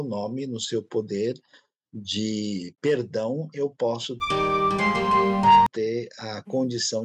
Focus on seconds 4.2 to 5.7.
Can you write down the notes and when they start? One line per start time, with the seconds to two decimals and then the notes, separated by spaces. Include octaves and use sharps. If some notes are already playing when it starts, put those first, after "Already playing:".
Already playing: D6
4.30 D#3 G3
4.71 G3
4.78 F3 G#3 C6
4.95 G3 A#3
5.11 G3 A#3
5.43 A#2 D3 A#5